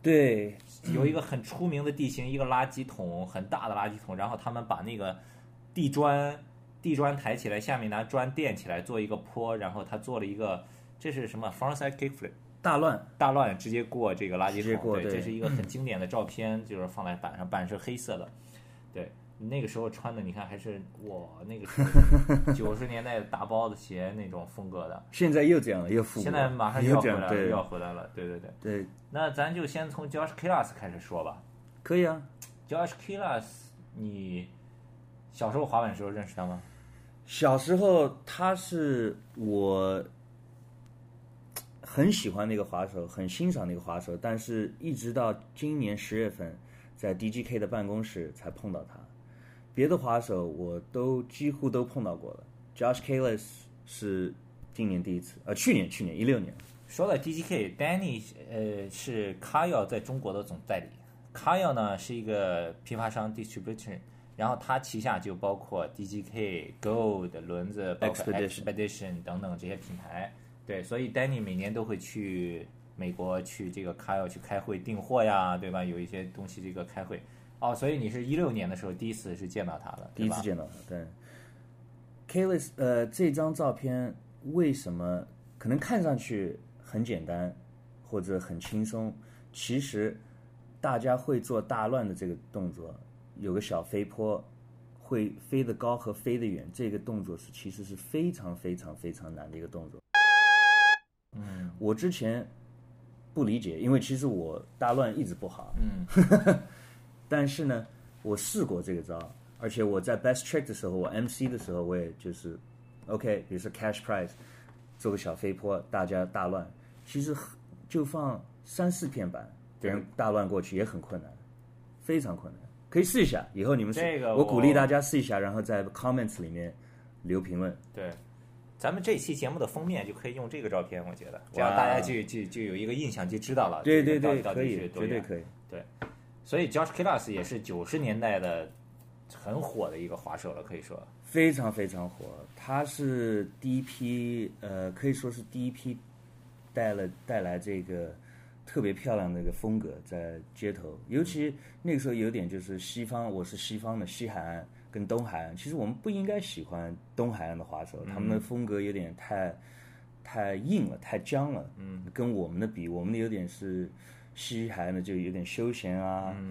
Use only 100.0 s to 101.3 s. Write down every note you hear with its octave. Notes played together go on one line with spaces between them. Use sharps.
G#5